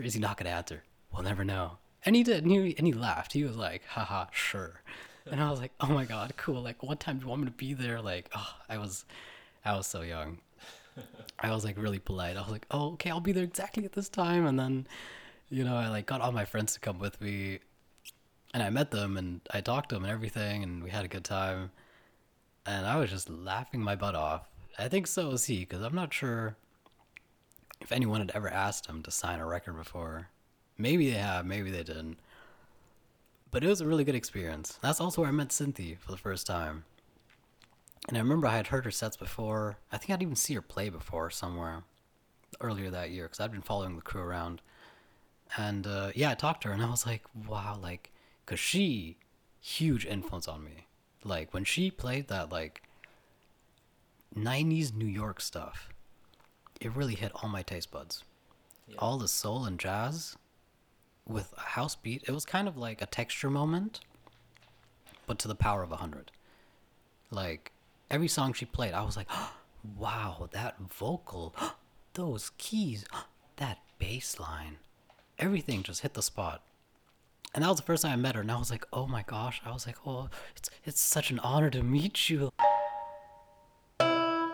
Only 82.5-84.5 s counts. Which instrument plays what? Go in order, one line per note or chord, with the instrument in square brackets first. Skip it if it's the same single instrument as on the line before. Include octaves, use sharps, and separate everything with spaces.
[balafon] D5 G#5 A#5
[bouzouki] E4